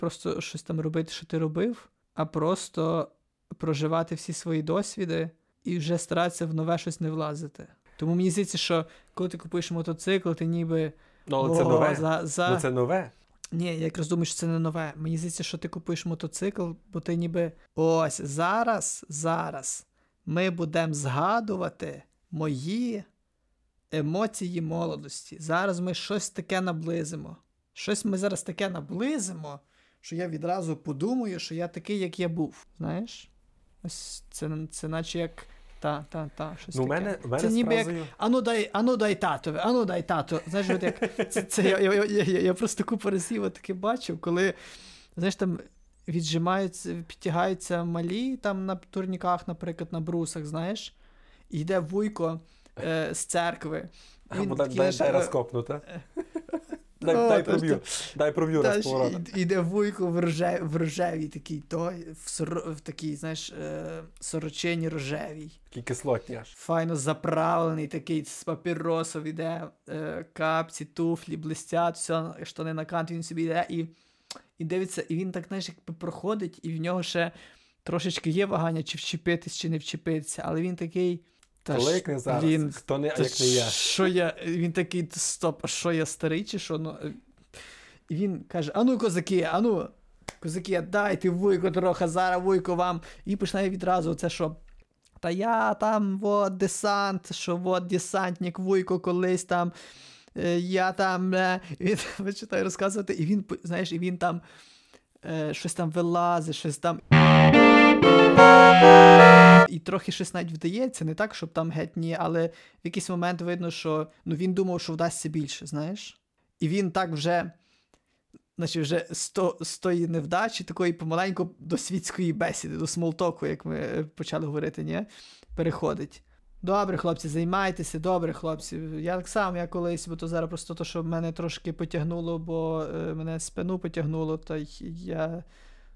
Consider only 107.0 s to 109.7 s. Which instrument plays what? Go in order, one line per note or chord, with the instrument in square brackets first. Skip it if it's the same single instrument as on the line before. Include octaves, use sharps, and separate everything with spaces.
[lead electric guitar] D#2
[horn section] G#2 A#3 [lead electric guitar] D4
[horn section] D#3 F3 C#4 [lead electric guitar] A4
[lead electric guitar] F3 F#5 [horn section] C4 [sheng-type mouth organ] A#4 C#5
[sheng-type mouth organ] D#4 G4 [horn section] B4
[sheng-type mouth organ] A#4 D5 E5